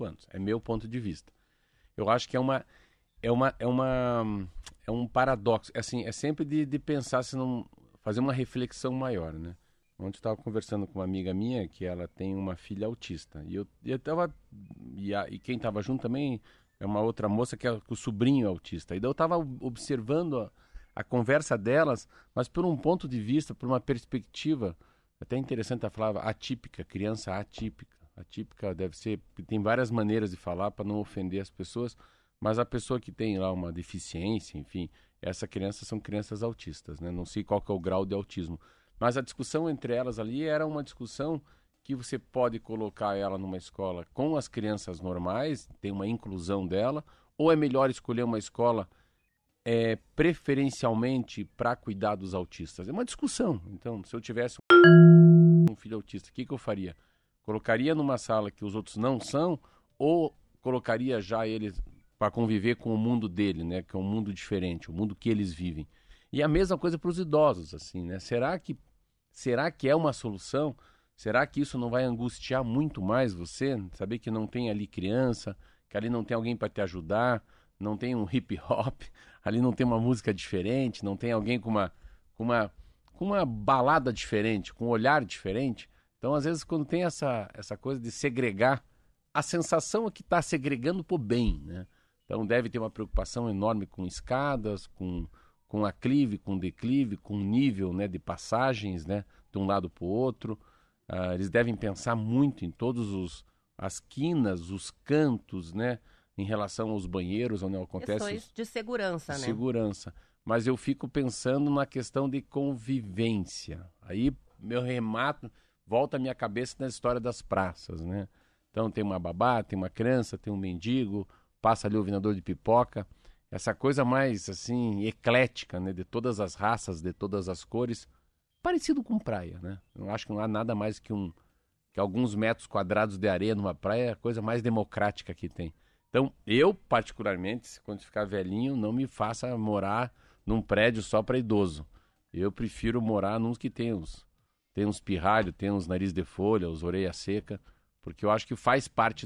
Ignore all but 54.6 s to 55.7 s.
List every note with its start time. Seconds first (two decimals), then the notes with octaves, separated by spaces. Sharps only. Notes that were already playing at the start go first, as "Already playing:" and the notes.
54.70 F4
54.84 E3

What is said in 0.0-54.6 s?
anos. É meu ponto de vista. Eu acho que é uma é uma é uma é um paradoxo, é assim, é sempre de, de pensar se não fazer uma reflexão maior, né? Ontem estava conversando com uma amiga minha que ela tem uma filha autista. E eu, eu tava. E, a, e quem estava junto também é uma outra moça que, é, que o sobrinho é autista. E daí eu estava observando a, a, conversa delas, mas por um ponto de vista, por uma perspectiva até interessante, ela falava atípica, criança atípica. Atípica deve ser. Tem várias maneiras de falar para não ofender as pessoas, mas a pessoa que tem lá uma deficiência, enfim, essa criança são crianças autistas, né? Não sei qual que é o grau de autismo mas a discussão entre elas ali era uma discussão que você pode colocar ela numa escola com as crianças normais, tem uma inclusão dela, ou é melhor escolher uma escola é, preferencialmente para cuidar dos autistas? É uma discussão. Então, se eu tivesse